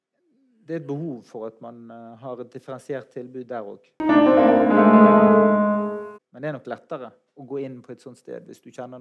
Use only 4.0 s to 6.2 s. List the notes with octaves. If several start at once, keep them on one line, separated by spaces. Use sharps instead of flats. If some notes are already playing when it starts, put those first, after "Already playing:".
Already playing: D#4
D4
C4
A#3
A#3
A#3
G#3
A3
G#3
A3
G#3